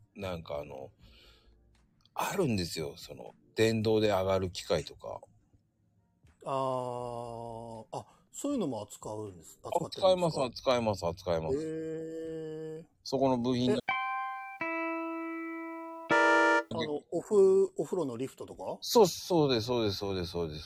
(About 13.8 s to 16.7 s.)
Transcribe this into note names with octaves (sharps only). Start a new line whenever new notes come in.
G5 C6
E4
E4 G#4 A#4 B4 D5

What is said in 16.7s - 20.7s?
あの、おふ、お風呂のリフトとか？そう、そうです、そうです、そうです、そうです。